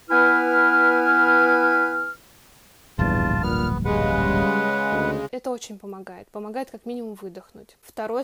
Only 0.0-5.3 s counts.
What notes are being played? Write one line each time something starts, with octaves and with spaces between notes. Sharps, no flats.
B3 E4 B4 G#5 F6
D1 A#1 E2 G2 F4 A5
A#2 B3 F6
C#3 G3 G#3 B4 F#5
D2